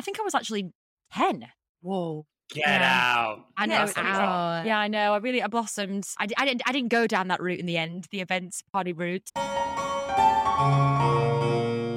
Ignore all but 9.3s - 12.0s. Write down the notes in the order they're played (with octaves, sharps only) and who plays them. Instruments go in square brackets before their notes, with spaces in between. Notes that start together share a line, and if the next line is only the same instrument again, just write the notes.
[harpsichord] C#4 [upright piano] A#5
[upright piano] A#5
[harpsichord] C#4 [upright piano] C#6
[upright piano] G5
[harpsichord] G4 [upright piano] A5
[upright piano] C#6
[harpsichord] C#3
[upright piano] C#6
C#6
[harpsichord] A#2 [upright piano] A#5
[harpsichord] A#2